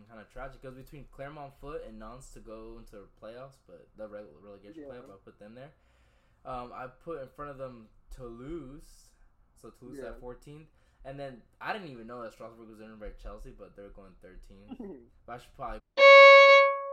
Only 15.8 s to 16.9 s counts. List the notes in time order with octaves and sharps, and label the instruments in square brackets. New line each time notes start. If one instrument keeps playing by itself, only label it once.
[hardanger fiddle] C#5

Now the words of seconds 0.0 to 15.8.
kind of tragic. It goes between Clermont Foot and Nantes to go into playoffs, but the rele- relegation Yeah. playoff, I put them there. Um, I put in front of them Toulouse, so Toulouse Yeah. at 14th. And then I didn't even know that Strasbourg was in by Chelsea, but they're going 13. But I should probably